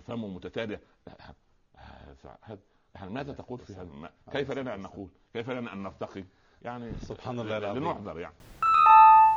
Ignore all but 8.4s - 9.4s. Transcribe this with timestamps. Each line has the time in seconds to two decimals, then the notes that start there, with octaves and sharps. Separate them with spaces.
8.62 E6
8.74 D#6
8.86 A5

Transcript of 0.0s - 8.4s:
فمه متتالية. ماذا تقول في هذا؟ كيف لنا أن نقول؟ كيف لنا أن نرتقي؟ يعني سبحان الله العظيم. لنحذر يعني.